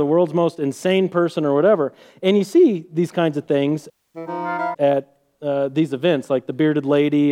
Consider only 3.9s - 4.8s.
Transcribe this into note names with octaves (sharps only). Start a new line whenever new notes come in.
E3
F3 D#4
F4
E4 F5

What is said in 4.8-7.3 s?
at uh, these events, like the bearded lady